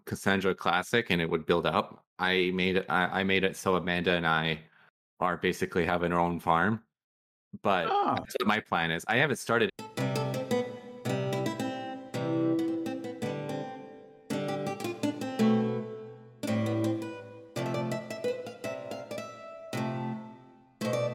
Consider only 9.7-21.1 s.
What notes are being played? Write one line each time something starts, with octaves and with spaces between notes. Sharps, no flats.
A4
C3 G3 B4
A4
C4
B3
C3 G3 B3
E4
E4
C4
C3 E3 G3
B3
C4
C4
B3
D3 G3 B3
C4
D3 G3 D4
G4
G4
G4
F4
D4
C4
B2 A3
D4
A2 G3 C4
B3
C4
B4
C3 F3 A3 D5
E5
D5
E5
E5
B4
C5
F5
C3 G3 E5
F5
D5
E5
C3 F3 A3
B2 A3 C5
D5